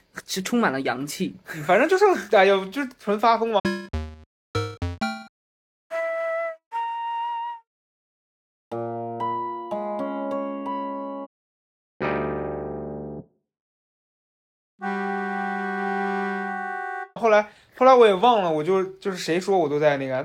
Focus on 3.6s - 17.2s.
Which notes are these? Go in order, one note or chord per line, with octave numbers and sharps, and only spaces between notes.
G3 F4 G#6
D#2
G#2 A#4 E6
F2
A3 G5 F6
E5
A#5
A#2
B5
G#3
C#4
C#5
B5
D2 G3 D#4 D5
G3 F#4 G4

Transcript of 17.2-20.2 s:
后来后来我也忘了，我就就是谁说我都在那个。